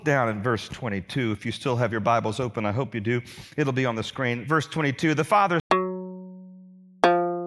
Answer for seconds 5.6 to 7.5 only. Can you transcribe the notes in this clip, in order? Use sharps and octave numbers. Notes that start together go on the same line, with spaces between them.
F#3
F3